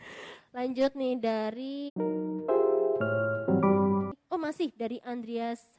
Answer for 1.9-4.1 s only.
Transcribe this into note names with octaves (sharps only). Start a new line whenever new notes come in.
F#3 D#4 A#4
F4 G4 G#4 C5 E5
A2 C#5 F6
G#2 E3 F#3 G3 C4
G2 G3 B5 D6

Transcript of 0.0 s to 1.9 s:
Lanjut nih dari,